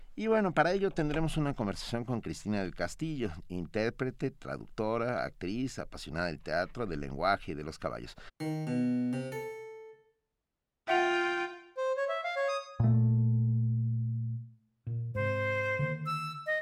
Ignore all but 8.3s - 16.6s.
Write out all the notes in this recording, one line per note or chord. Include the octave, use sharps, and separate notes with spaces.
D#3
B2
C3
A4
F4 E5 F#5 G5 F7
C5
C#5
E5
F5
C#5
D#6
A#2 A3
A#2
G#2 C3 C5
D3 D#3 A#3
E6
D#5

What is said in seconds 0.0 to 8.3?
Y bueno, para ello tendremos una conversación con Cristina del Castillo, intérprete, traductora, actriz, apasionada del teatro, del lenguaje y de los caballos.